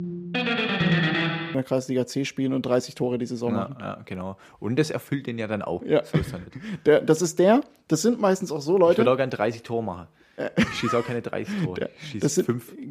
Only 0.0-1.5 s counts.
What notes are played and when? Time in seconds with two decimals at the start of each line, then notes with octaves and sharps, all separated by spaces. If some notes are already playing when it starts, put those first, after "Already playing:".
Already playing: F3
0.35 B3
0.47 A#3
0.58 A3
0.69 G3
0.80 E3 F#3
0.92 F3
1.03 D#3
1.15 E3